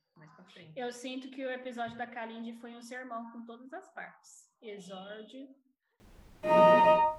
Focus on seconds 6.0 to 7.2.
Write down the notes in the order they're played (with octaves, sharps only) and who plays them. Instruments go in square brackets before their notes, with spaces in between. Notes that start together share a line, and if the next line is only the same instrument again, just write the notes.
[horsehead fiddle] D#5 A#5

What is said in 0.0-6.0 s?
Mais para frente. Eu sinto que o episódio da Kalinde foi um sermão com todas as partes. Exórdio.